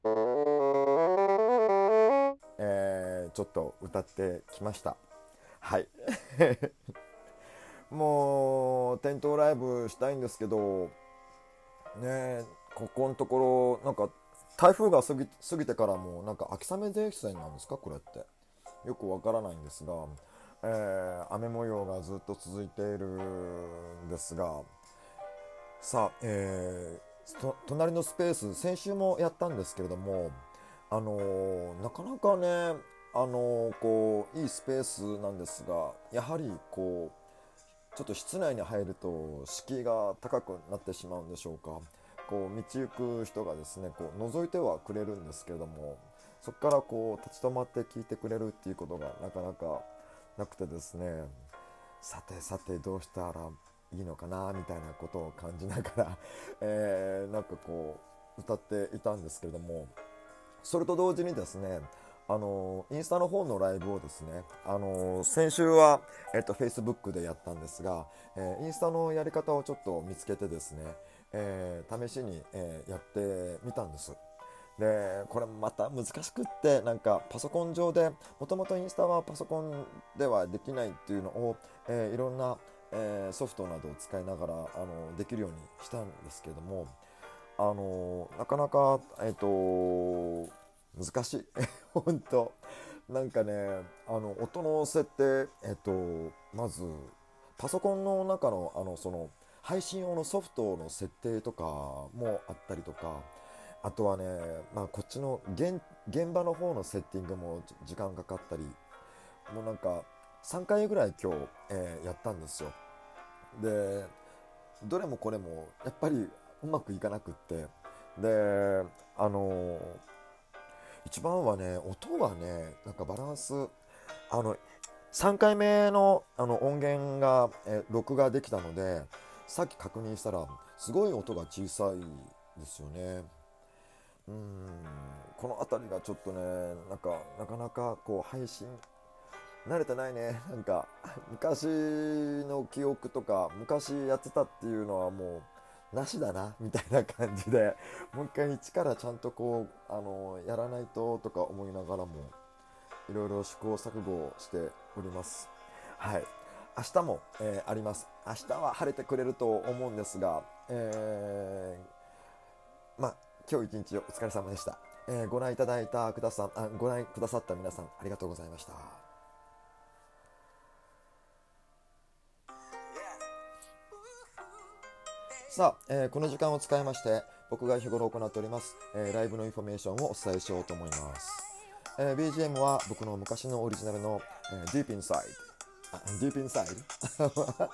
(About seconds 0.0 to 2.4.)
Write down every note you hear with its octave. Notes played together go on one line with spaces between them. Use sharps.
A2
A2
B2
D3
D3
C#3
C#3
C#3
E3
F#3
G3
G3
A3
B3
A3
G3
A3
C#4